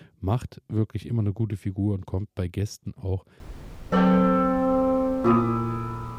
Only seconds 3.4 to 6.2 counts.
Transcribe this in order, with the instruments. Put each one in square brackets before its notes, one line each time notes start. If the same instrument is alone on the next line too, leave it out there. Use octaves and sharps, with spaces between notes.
[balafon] F#3 B4 [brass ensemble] C4 [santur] A4 D5 G5
[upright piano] A#2 [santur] E4 D6 D#6